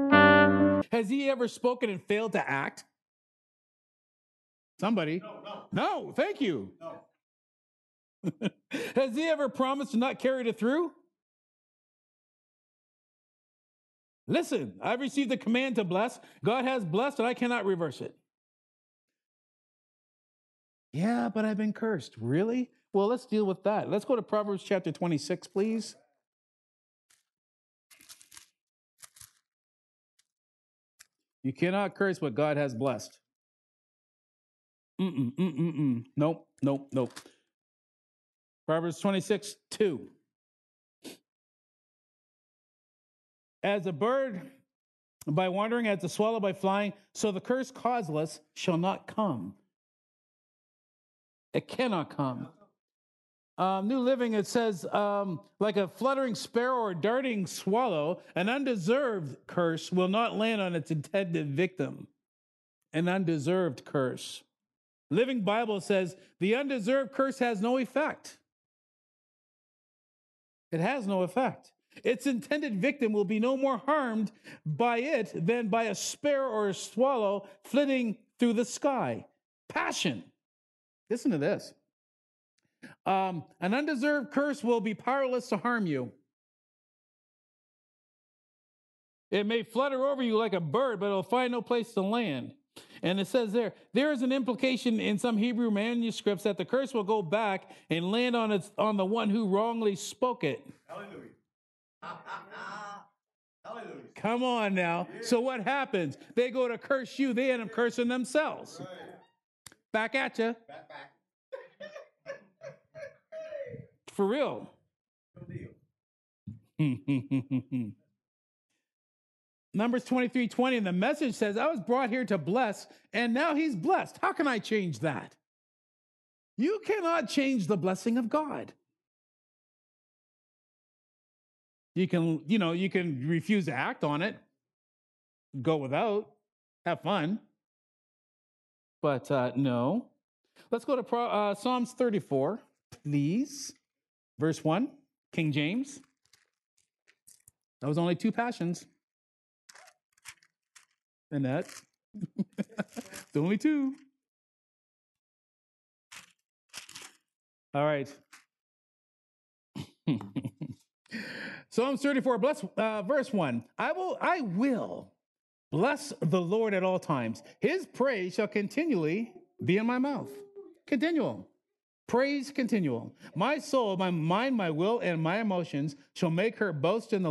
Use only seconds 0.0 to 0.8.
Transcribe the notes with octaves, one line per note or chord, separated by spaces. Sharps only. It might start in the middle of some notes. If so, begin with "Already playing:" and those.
Already playing: C#4
G2 D4
D4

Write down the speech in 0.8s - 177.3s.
Has he ever spoken and failed to act? Somebody. No, no. No, thank you. No. Has he ever promised to not carry it through? Listen, I've received the command to bless. God has blessed, and I cannot reverse it. Yeah, but I've been cursed. Really? Well, let's deal with that. Let's go to Proverbs chapter 26, please. You cannot curse what God has blessed. Mm-mm, mm-mm, mm. Nope, nope, nope. Proverbs 26, 2. As a bird by wandering, as a swallow by flying, so the curse causeless shall not come. It cannot come. Um, New Living, it says, um, like a fluttering sparrow or darting swallow, an undeserved curse will not land on its intended victim. An undeserved curse. Living Bible says the undeserved curse has no effect. It has no effect. Its intended victim will be no more harmed by it than by a sparrow or a swallow flitting through the sky. Passion. Listen to this. Um, an undeserved curse will be powerless to harm you. It may flutter over you like a bird, but it'll find no place to land. And it says there, there is an implication in some Hebrew manuscripts that the curse will go back and land on its on the one who wrongly spoke it. Hallelujah. Hallelujah. Come on now. Yeah. So what happens? They go to curse you, they end up cursing themselves. Right. Back at you. Back, back. For real. Numbers 23 20, and the message says, I was brought here to bless, and now he's blessed. How can I change that? You cannot change the blessing of God. You can, you know, you can refuse to act on it, go without, have fun. But uh, no. Let's go to Pro, uh, Psalms 34, please. Verse 1, King James. That was only two passions. Annette. it's only two. All right. Psalms 34, bless, uh, verse 1. I will, I will bless the Lord at all times. His praise shall continually be in my mouth. Continual. Praise continual. My soul, my mind, my will, and my emotions shall make her boast in the